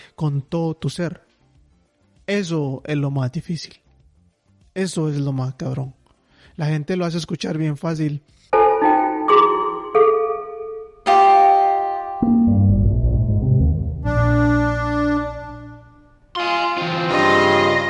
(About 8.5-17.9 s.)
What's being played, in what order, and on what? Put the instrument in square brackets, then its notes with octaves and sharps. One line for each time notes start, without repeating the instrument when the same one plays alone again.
[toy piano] F4 A4 C5 G#5 A5
D#4 F4 F#4 G5
E4 F#4 G#4 C6 D6
G#4 A4 F5
[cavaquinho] F4 G4 D#5
[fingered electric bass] A#3
G2
G#1
A#1
A#1
G#2
G#2
C3
D#2
[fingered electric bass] A#1 [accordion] D4
[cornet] F4 [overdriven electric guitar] G#5 C6
[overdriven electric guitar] E3 F4 [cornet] C4
[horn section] G2 C#3 C6 [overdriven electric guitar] F4 [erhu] D#5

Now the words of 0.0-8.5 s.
con todo tu ser. Eso es lo más difícil. Eso es lo más cabrón. La gente lo hace escuchar bien fácil.